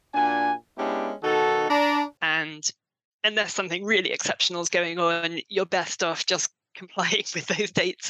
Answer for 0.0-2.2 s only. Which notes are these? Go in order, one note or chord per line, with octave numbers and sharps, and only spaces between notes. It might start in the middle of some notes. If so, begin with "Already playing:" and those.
A#2 D4 F#4 G#5
G#3 B3 C#4 D4 E4 G4
B2 D#3 D#4 F#4 A4
D4 A#5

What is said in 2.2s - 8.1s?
And unless something really exceptional is going on, you're best off just complying with those dates